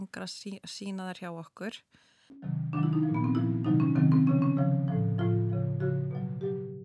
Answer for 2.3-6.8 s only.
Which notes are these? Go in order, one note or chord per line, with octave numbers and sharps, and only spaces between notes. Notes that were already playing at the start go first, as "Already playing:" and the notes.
Already playing: C#4
C3 D#3 F#3
C3 D#3 F#3 D4
E4
D#4
F3
A#2
B3
C4
A#2 F3 E4
C3 D#3 F#3 D#4
C#4
C3 D#3 F#3 C4
C4
C#3 F3 C#4
C#4
C#3 F3
A2 F3
A2 F3 F4
C#3 F3
C#3 F3 F#4
B2 F#3
B2 F#3 G4